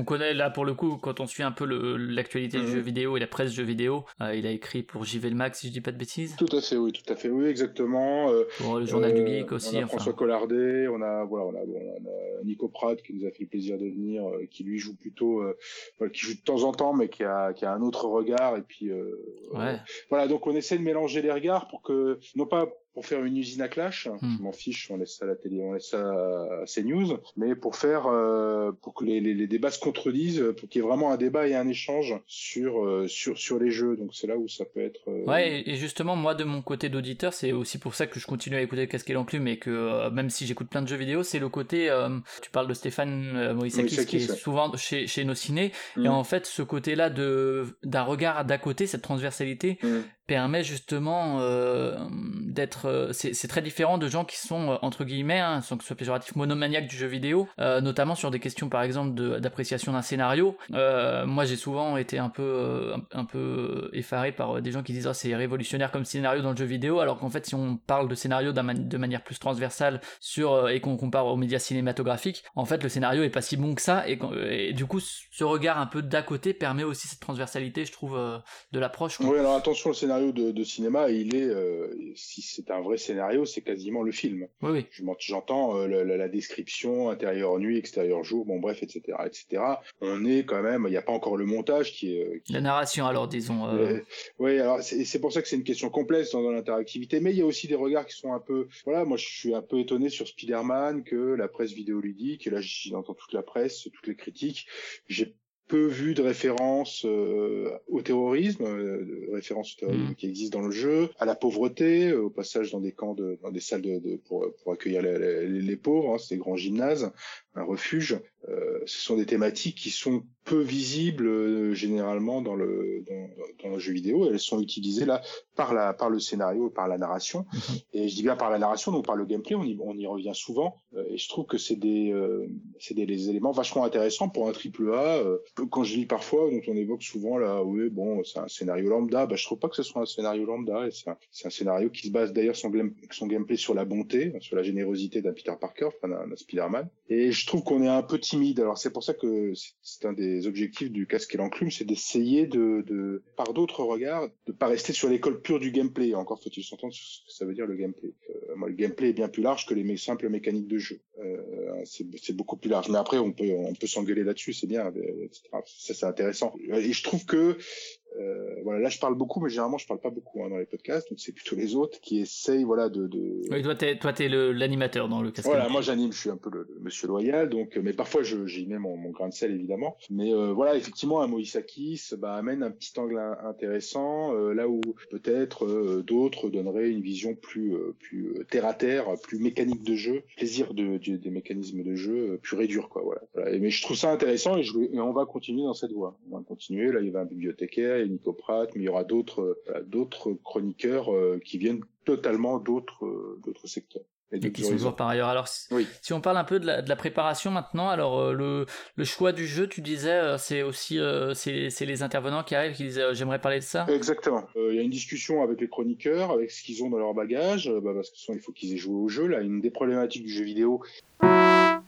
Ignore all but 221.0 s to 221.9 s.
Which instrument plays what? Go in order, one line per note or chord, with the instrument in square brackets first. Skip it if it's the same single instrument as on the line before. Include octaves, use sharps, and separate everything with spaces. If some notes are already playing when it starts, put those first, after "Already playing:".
[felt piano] F#3 [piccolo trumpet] E4